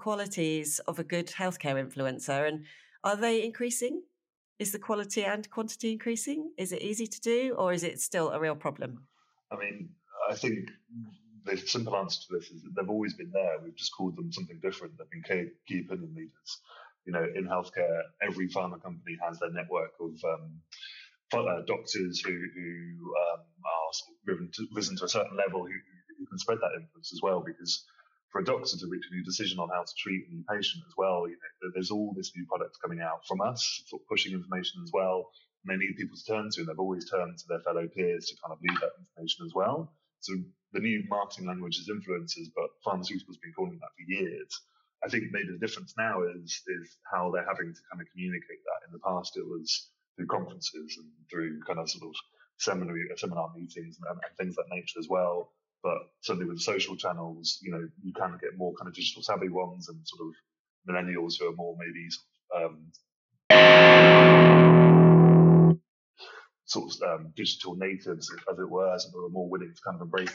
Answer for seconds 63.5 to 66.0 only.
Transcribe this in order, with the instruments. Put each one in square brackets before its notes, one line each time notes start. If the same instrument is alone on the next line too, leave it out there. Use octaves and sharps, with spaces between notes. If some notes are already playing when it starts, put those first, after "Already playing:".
[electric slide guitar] E2 F#4 C5 D#5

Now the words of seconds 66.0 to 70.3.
sort of um, digital natives, as it were, so are more willing to kind of embrace